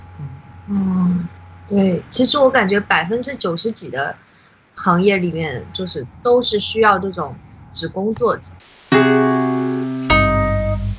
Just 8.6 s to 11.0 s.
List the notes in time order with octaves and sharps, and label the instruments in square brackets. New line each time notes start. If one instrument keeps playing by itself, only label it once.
[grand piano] C3 [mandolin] F#4 G#4
[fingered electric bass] G#1 G2 [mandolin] D#4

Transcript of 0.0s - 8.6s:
嗯，对，其实我感觉百分之九十几的行业里面，就是都是需要这种只工作，